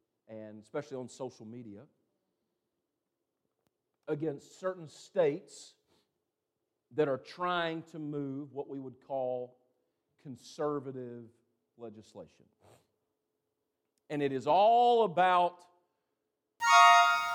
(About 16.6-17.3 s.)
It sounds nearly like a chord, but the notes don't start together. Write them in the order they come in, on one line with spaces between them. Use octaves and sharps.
A#5 F6 C#6 D#6 F5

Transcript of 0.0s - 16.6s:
and especially on social media, against certain states that are trying to move what we would call conservative legislation. And it is all about